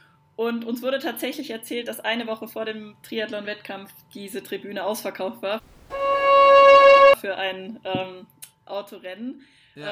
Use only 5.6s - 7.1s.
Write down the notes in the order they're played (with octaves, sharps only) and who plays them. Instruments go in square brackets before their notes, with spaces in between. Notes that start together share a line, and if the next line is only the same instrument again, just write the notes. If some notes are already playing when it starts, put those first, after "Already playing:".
[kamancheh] C#5